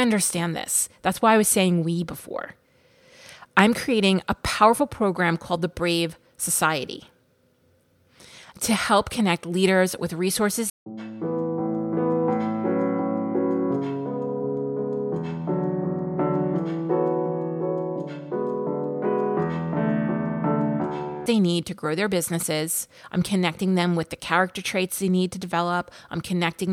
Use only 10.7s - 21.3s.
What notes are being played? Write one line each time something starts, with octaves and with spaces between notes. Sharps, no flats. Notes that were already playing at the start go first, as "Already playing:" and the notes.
A2
E3 B3
A2
E3 B3
A2
F#3 C#4 F#4 B4
A2
F#3 C#4 F#4 B4
C#3
G#3 B3
C#3
G#3 B3
E2
D3 F#3
E2
D3 F#3
E3
B3 F#4 A4 C#5
E3
B3 F#4 A4 C#5
D3
G#3 B3 F#4 B4
D3
G#3 B3 F#4 B4
E2
D3 A3
E2
D3 A3
D2